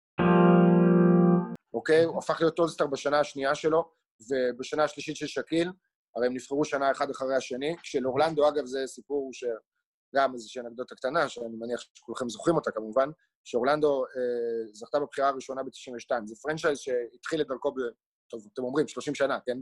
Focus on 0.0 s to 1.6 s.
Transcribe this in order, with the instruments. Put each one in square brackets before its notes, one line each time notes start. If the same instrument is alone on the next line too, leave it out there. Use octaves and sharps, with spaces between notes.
[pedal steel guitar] F3 G3 A#3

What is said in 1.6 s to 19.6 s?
אוקיי? הוא הפך להיות אולסטאר בשנה השנייה שלו, ובשנה השלישית של שקיל, הרי הם נבחרו שנה אחד אחרי השני. כשלאורלנדו, אגב, זה סיפור שגם איזושהי אנקדוטה קטנה, שאני מניח שכולכם זוכרים אותה כמובן, שאורלנדו אה, זכתה בבחירה הראשונה ב-92. זה פרנצ'ייז שהתחיל את דרכו ב... טוב, אתם אומרים, 30 שנה, כן?